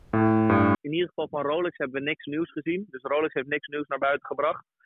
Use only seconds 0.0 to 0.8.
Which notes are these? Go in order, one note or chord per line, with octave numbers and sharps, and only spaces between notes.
A2
G2